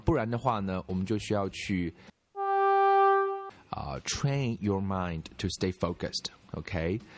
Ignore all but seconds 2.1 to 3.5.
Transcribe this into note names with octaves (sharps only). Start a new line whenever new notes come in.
G4